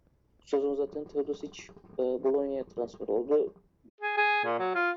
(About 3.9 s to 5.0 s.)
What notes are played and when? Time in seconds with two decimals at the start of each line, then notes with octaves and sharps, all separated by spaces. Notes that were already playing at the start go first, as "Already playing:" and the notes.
4.01 G#4
4.17 G#4
4.45 A#2
4.59 F#3
4.75 F4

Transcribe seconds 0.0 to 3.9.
Sezon zaten Teodosic e, Bologna'ya transfer oldu.